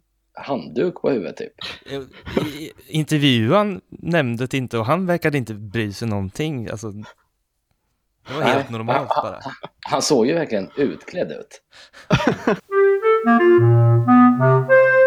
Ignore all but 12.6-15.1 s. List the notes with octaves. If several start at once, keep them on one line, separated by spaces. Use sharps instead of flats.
G4
A4
A#3
F4
A#2
B3
C3
C5